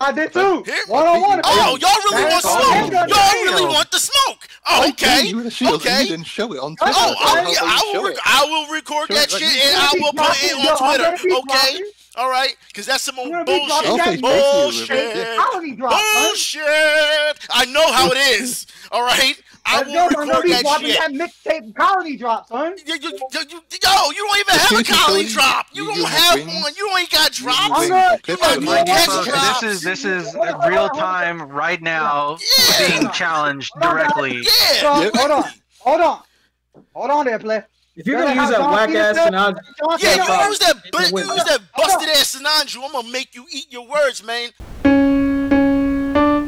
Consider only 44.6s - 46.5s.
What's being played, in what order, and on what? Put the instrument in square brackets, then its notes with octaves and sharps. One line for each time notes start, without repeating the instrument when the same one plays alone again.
[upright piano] C#4
C#4
D4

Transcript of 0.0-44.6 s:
I did too. Here- One on one. Oh, y'all really want That's smoke? Y'all really want the smoke? Oh, okay. You the shield. Okay. You didn't show it on Oh, Twitter. Oh, How oh about yeah, you I will. Rec- I will record Show that it right shit now. and I will put it on I'm Twitter. Okay, dropping- all right, because that's some old I'm gonna be dropping bullshit. Okay, that you, Bullshit. Rebecca. Colony drop. son. Bullshit. I know how it is. All right, I Let's will go, I'm gonna record be that dropping shit. that mixtape colony drop, son. You, you, you, you, yo, you don't even have a as colony drop. you- You you don't have wings. one. You ain't got drops. You I'm wing gonna- clip I'm out of gonna my catch drops. This is this is Hold on, hold on, real time right now Yeah. being challenged directly. Yeah. Hold on, hold on, hold on, hold on there, play. If you're gonna use that John whack ass said- analogy, Yeah, you use that, bu- you use that busted ass Sinanju. I'm gonna make you eat your words, man.